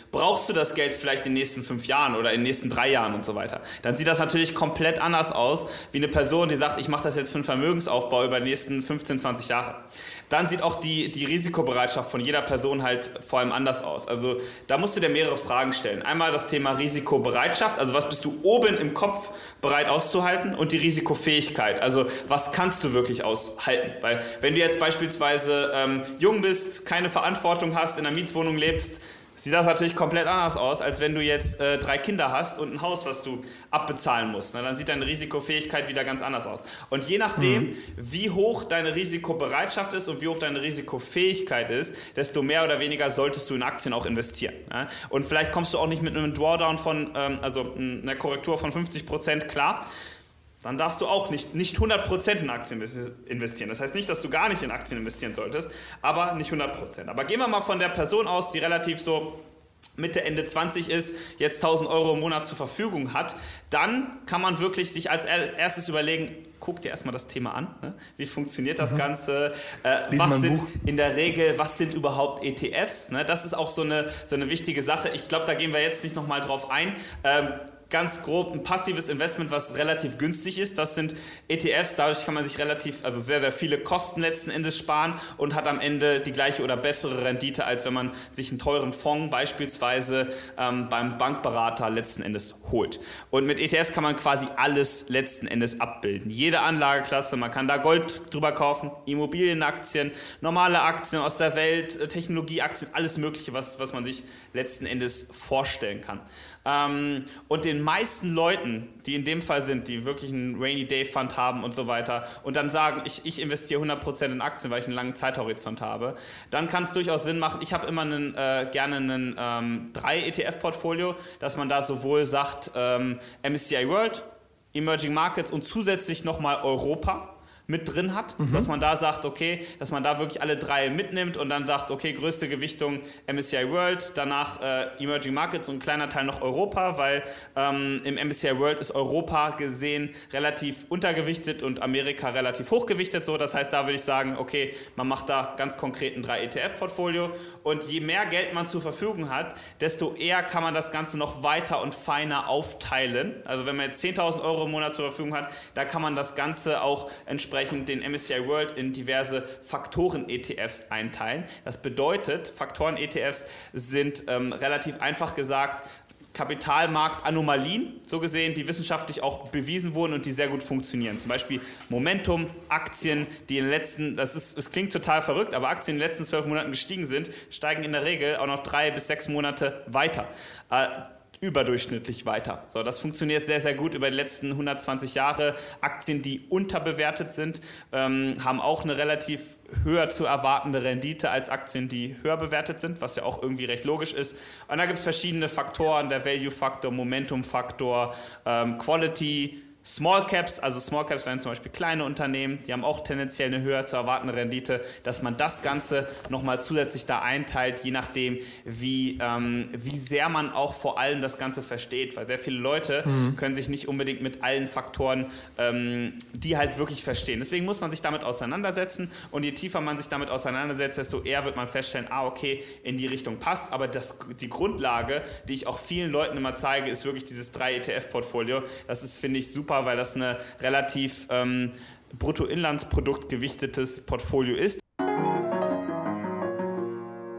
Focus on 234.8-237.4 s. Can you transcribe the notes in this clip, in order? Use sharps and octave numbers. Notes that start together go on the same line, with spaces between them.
F#2 F#4
G#4
D#3 F#3 A#4
G#5
A#2
E5
F#3 C#5
D#5
F#2
E3
G#2
F#3
A#2 C#5
F#3
A#2